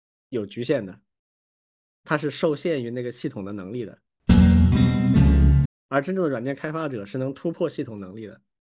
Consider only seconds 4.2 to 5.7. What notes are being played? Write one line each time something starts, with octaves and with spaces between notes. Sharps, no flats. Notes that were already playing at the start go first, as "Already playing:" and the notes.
E2 B2 F#3 A#3
B2 G3 C4
C#2 C#3 F3 A3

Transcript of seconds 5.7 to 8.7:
而真正的软件开发者是能突破系统能力的，